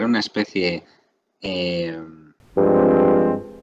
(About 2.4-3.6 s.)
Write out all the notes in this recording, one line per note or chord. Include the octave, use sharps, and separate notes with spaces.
G2 F3 G#3 C4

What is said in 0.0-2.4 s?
una especie, eh,